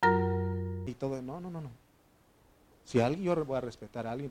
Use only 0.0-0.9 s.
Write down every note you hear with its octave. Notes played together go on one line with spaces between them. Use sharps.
F#2 F#3 F4 A#4 A#6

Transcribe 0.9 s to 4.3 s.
y todo. No, no, no, no. Si alguien, yo voy a respetar a alguien